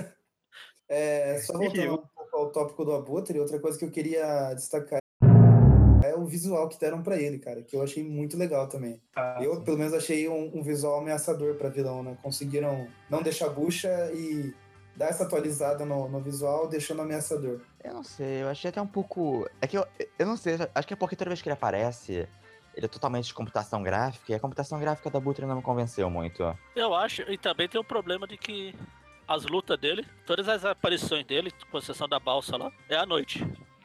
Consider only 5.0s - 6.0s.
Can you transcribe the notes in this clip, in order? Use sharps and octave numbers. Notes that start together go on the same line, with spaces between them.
A#2 C#3 F3
C2 G#2 C3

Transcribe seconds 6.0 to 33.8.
é o visual que deram pra ele, cara, que eu achei muito legal também. Ah, Eu, pelo menos, achei um, um visual ameaçador pra vilão, né? Conseguiram não deixar bucha e dar essa atualizada no, no visual, deixando ameaçador. Eu não sei, eu achei até um pouco. É que eu, eu não sei, acho que é porque toda vez que ele aparece, ele é totalmente de computação gráfica, e a computação gráfica da Butre não me convenceu muito. Eu acho, e também tem o problema de que as lutas dele, todas as aparições dele, com exceção da balsa lá, é à noite.